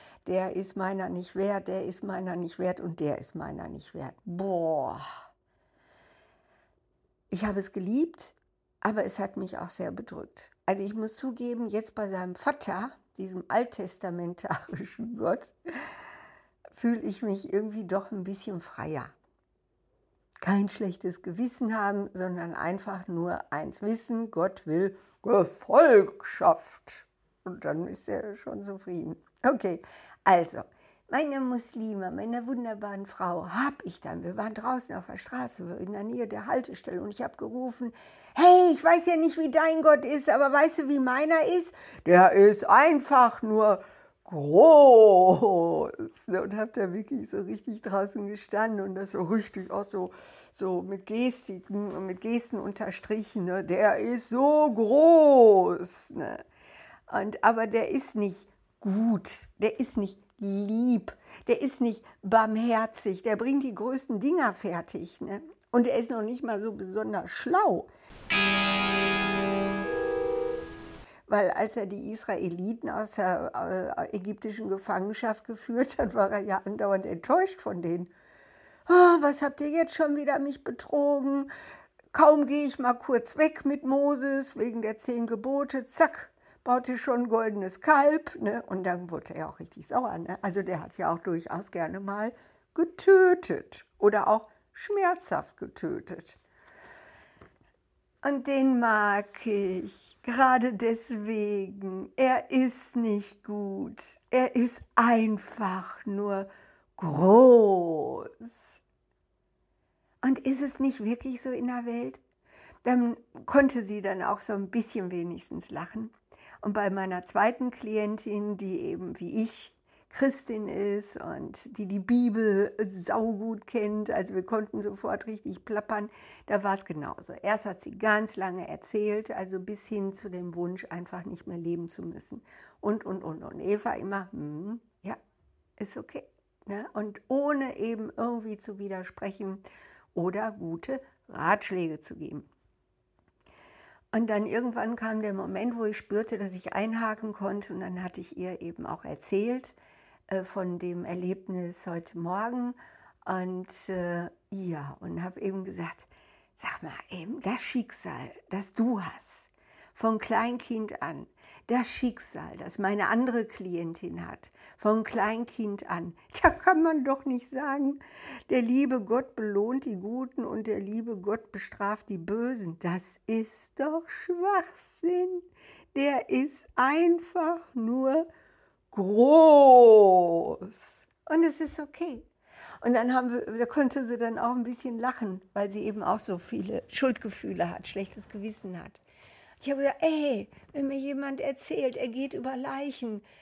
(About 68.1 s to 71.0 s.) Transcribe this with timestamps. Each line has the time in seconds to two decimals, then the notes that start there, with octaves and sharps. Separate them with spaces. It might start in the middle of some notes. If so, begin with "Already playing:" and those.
68.32 G3 E4 G#4
69.85 G4 A#4 B4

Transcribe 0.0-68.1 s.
der ist meiner nicht wert, der ist meiner nicht wert und der ist meiner nicht wert. Boah. Ich habe es geliebt, aber es hat mich auch sehr bedrückt. Also ich muss zugeben, jetzt bei seinem Vater, diesem alttestamentarischen Gott, fühle ich mich irgendwie doch ein bisschen freier. Kein schlechtes Gewissen haben, sondern einfach nur eins wissen, Gott will Gefolgschaft. Und dann ist er schon zufrieden. Okay, also, meine Muslime, meine wunderbaren Frau, habe ich dann. Wir waren draußen auf der Straße in der Nähe der Haltestelle und ich habe gerufen, hey, ich weiß ja nicht, wie dein Gott ist, aber weißt du, wie meiner ist? Der ist einfach nur groß. Und habe da wirklich so richtig draußen gestanden und das so richtig auch so, so mit Gestiken mit Gesten unterstrichen. Ne? Der ist so groß. Ne? Und, aber der ist nicht gut, der ist nicht lieb, der ist nicht barmherzig, der bringt die größten Dinger fertig. Ne? Und er ist noch nicht mal so besonders schlau,